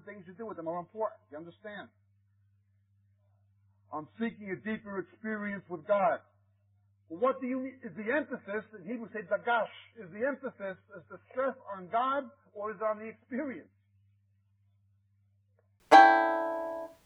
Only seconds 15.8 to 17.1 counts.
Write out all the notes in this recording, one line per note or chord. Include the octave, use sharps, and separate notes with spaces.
D3 C#4 E4 G5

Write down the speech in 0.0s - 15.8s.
things you do with them are important. You understand? I'm seeking a deeper experience with God. What do you mean? Is the emphasis, in Hebrew say dagash, is the emphasis, is the stress on God or is on the experience?